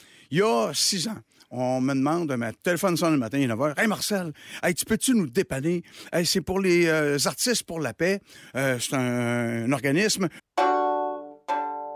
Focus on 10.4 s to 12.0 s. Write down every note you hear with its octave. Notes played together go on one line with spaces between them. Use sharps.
D3 G3 D4 F#4
D3 G3 D4